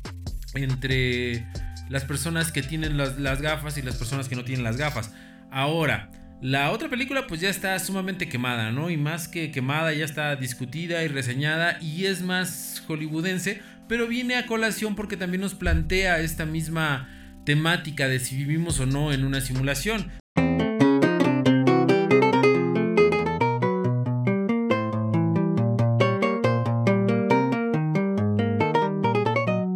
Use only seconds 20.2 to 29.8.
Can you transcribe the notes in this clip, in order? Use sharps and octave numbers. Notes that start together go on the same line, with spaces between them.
E2 C4
A3
C#3 C#4
F3 D#4
C#4
C3 D4
C3 C4
E3 F#4
G3 G4
C3 G#4
A4
C3 A#4
G#4
F3
A3
E2 G#4
G#4
E2
A4
B2 A#4
F#3 B4
B2
B2
G3
A#3
A2 C5
A2
E3
G3
A#2
A#2
G3 C#5
A#3 C#5
A#2 C5
A#2
G3
A#3
C3 A#4
A#3
D#3
G3
G#2
A#3
D#3 A4
A#4
G3
A#2 A#4
G#4
A#2 A4
C#5
F#3 D#5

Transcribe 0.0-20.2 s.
entre las personas que tienen las, las gafas y las personas que no tienen las gafas. Ahora, la otra película pues ya está sumamente quemada, ¿no? Y más que quemada ya está discutida y reseñada y es más hollywoodense, pero viene a colación porque también nos plantea esta misma temática de si vivimos o no en una simulación.